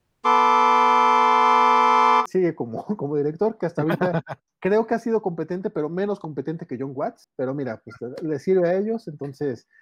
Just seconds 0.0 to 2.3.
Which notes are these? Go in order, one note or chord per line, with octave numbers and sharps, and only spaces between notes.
B3 A4 C6 D6